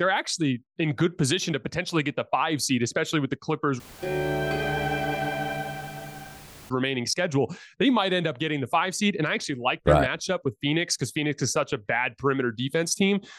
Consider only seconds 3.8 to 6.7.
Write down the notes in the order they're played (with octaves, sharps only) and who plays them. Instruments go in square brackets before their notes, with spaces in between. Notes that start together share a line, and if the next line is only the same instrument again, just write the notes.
[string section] C#2 D3 E5 [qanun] F#3 [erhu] G5
[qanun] G#4